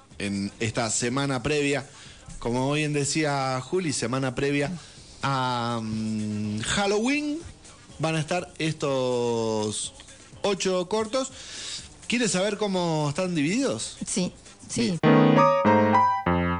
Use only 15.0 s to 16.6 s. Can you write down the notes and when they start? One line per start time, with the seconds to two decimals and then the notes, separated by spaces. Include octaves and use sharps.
15.03 D#3 A3 B3 C#4
15.36 C#5 A#5 D6 D#6
15.65 G#2 A3 C5 A#5
15.93 G5 B5
16.26 F2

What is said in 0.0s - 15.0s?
en esta semana previa, como bien decía Juli, semana previa a mm, Halloween, van a estar estos ocho cortos. ¿Quieres saber cómo están divididos? Sí, sí, Bien.